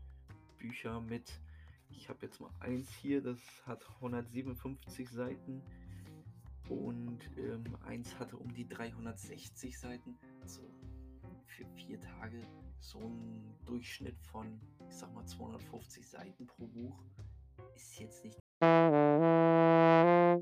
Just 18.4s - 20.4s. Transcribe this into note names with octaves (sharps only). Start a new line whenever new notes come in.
E3
D3
E3
F3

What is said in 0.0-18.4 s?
Bücher mit, ich habe jetzt mal eins hier, das hat 157 Seiten. Und ähm, eins hatte um die 360 Seiten. Also für vier Tage so ein Durchschnitt von, ich sag mal, 250 Seiten pro Buch ist jetzt nicht